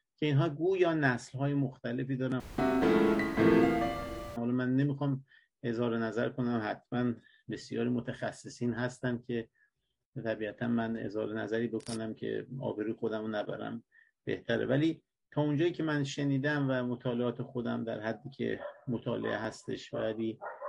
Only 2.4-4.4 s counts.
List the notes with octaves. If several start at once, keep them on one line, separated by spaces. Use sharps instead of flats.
C3 F#4 E5
D#3 F3 G#3 A3 C#4 E4
B6
A2 C3 E3 F3 A3 A#3
F5
D5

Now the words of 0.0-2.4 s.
که اینها گویا نسل های مختلفی دارن.